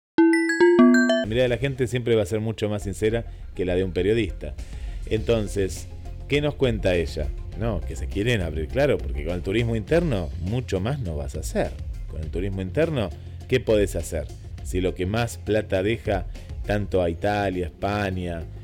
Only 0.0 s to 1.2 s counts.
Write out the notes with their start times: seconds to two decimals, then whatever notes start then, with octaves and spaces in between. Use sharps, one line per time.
0.18 E4
0.33 B6
0.49 G#6
0.60 F4
0.79 B3
0.94 G6
1.09 E5